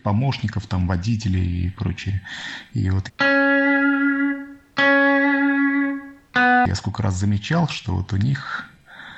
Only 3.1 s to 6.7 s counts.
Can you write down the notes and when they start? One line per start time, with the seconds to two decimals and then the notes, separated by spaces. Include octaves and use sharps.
3.21 C#4
4.78 C#4
6.36 B3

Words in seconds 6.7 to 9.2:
я сколько раз замечал, что вот у них